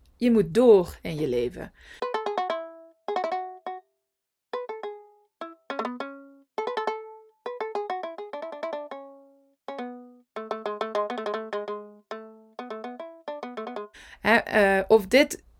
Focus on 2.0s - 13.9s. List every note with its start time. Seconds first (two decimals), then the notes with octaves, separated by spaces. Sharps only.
2.02 B4
2.14 A4
2.26 G#4
2.38 F#4
2.50 E4
3.08 G#4
3.16 F#4
3.24 E4
3.32 F#4
3.66 F#4
4.53 B4
4.69 A4
4.83 G#4
5.41 E4
5.70 C#4
5.79 A3
5.85 B3
6.00 C#4
6.58 A4
6.67 B4
6.77 A4
6.87 A4
7.46 B4
7.60 A4
7.75 G#4
7.90 F#4
8.03 E4
8.18 G#4
8.33 D4
8.42 E4
8.52 D4
8.63 E4
8.73 D4
8.91 C#4
9.68 C#4
9.78 B3
10.36 A3
10.51 A3
10.66 G#3
10.81 A3
10.95 G#3
11.10 B3
11.18 A3
11.26 G#3
11.34 A3
11.53 G#3
11.68 G#3
12.11 A3
12.59 B3
12.70 A3
12.84 B3
13.00 E4
13.28 D4
13.43 B3
13.57 A3
13.67 B3
13.76 G#3